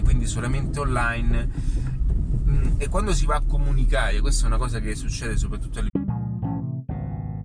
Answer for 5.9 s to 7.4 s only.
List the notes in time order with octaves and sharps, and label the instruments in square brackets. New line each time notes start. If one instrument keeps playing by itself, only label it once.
[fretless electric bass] E1 D2 G3 [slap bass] C#4
[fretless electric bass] C#2 [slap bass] A#2 F3 G#3
[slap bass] B1 F3 C#4 [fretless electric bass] A2 E3
[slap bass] C3
[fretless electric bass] D#1 C#2 [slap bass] G#1 B2